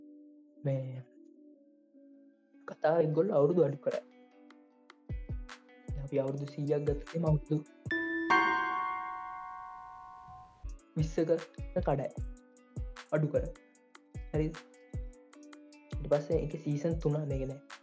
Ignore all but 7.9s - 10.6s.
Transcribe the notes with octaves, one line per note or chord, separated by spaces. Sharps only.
E4 A6
F#5 A#5 C6 C#6 G6 C7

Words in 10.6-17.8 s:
විස්සක කඩයි. අඩු කර. හරි පස්සේ එක සීසන් තුනා දෙගෙන